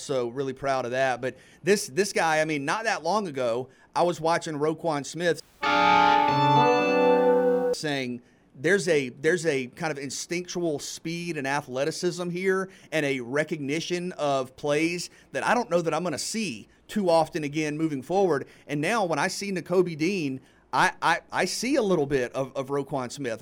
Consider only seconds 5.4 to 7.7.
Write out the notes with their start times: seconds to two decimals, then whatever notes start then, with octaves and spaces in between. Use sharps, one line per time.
5.63 D4 G#4 A4 F5
6.28 C#3 A4 A5
6.56 B3 B4
6.78 F#3 C4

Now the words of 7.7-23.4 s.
saying there's a there's a kind of instinctual speed and athleticism here and a recognition of plays that I don't know that I'm going to see too often again moving forward. And now when I see Nakobe Dean, I, I, I see a little bit of, of Roquan Smith.